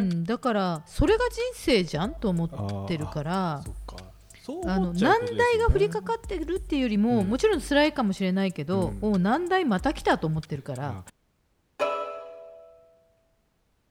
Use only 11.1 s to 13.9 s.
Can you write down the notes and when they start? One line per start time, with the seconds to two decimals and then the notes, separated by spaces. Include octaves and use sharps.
11.80 G#4 B4 D5 E5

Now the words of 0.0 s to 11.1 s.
ん、だからそれが人生じゃんと思ってるからそっか。あの難題が降りかかってるっていうよりも、うん。もちろん辛いかもしれないけど、うん。お難題また来たと思ってるから、あ